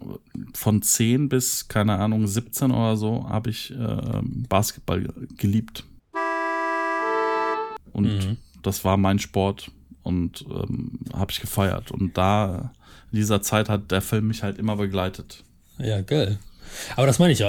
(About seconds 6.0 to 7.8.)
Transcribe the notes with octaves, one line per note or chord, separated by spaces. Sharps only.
E4 G4
A4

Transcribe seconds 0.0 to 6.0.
von 10 bis, keine Ahnung, 17 oder so, habe ich äh, Basketball geliebt.